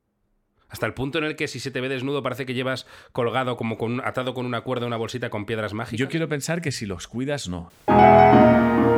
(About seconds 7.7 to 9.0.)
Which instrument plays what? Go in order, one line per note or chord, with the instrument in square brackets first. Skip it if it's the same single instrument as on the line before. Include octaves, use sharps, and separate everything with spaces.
[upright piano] E2 B2 G#3 G#5
F#5
E5
F#5
A#2 A#3 D#5
A#2 A#3